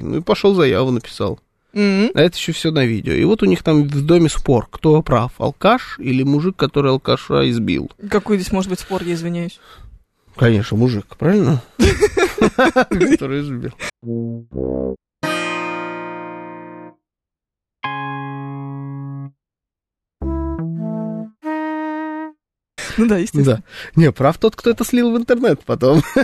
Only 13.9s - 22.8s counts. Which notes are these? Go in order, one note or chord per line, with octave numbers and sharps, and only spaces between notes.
A#2
C2
A#2 F3 D#4
C#3 G#5 C6
C#2 E4
E3
A3
D#4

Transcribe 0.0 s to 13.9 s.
Ну и пошел заяву написал. М. А это еще все на видео. И вот у них там в доме спор, кто прав, алкаш или мужик, который алкаша избил. Какой здесь может быть спор, я извиняюсь. Конечно, мужик, правильно? Который избил.